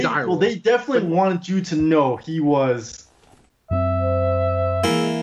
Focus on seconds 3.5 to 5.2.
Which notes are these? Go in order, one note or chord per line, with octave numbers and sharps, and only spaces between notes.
F#2 B3 C4 E5
C5
E3 G#3 A#3